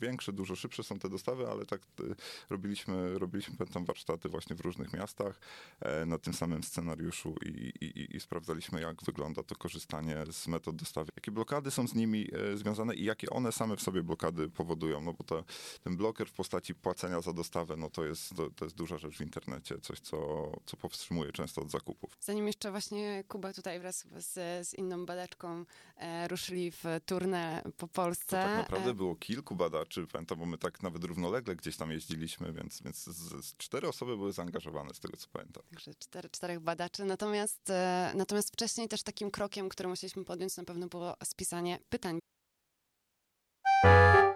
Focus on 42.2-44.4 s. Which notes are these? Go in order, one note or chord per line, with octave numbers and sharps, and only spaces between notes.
G5
F#2 G#4 B4 D5 F5
G4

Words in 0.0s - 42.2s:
większe, dużo szybsze są te dostawy, ale tak y, robiliśmy, robiliśmy pamiętam warsztaty właśnie w różnych miastach e, na tym samym scenariuszu i, i, i sprawdzaliśmy, jak wygląda to korzystanie z metod dostawy. Jakie blokady są z nimi e, związane i jakie one same w sobie blokady powodują. No bo to, ten bloker w postaci płacenia za dostawę, no to jest, to, to jest duża rzecz w internecie, coś, co, co powstrzymuje często od zakupów. Zanim jeszcze właśnie Kuba tutaj wraz z, z inną badaczką e, ruszyli w turnę po Polsce. To tak naprawdę e... było kilku badaczy, pamiętam, bo my tak nawet równolegle gdzieś tam jeździliśmy, więc, więc z, z cztery osoby były zaangażowane, z tego co pamiętam. Także cztery, czterech badaczy. Natomiast, e, natomiast wcześniej też takim krokiem, który musieliśmy podjąć na pewno było spisanie pytań